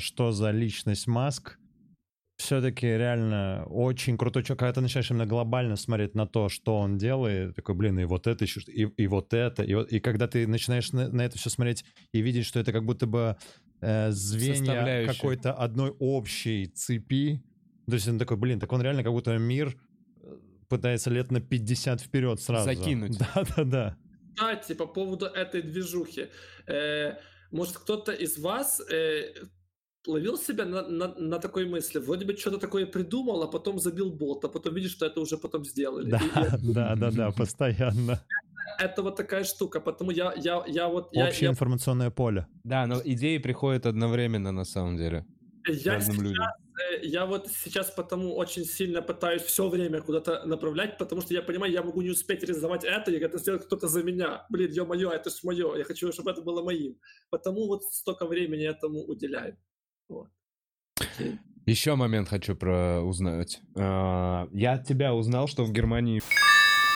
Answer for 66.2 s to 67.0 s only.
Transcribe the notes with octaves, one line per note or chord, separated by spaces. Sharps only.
C#7
G#6
D6
A6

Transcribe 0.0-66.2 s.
что за личность Маск, все-таки реально очень крутой человек. Когда ты начинаешь именно глобально смотреть на то, что он делает, такой, блин, и вот это еще, и, и вот это, и, и когда ты начинаешь на, на это все смотреть и видеть, что это как будто бы э, звенья какой-то одной общей цепи, то есть он такой, блин, так он реально как будто мир э, пытается лет на 50 вперед сразу. Закинуть. Да-да-да. Кстати, по поводу этой движухи. Э, может, кто-то из вас э, ловил себя на, на, на такой мысли, вроде бы что-то такое придумал, а потом забил бот, а потом видишь, что это уже потом сделали. Да, и, да, да, да, постоянно. Это вот такая штука, потому я, я, я вот... Общее я, информационное поле. Да, но идеи приходят одновременно на самом деле. Я сейчас, э, я вот сейчас потому очень сильно пытаюсь все время куда-то направлять, потому что я понимаю, я могу не успеть реализовать это, и это сделает кто-то за меня. Блин, ё-моё, это ж мое, я хочу, чтобы это было моим. Потому вот столько времени этому уделяю. Вот. Еще момент хочу про узнать. А, я от тебя узнал, что в Германии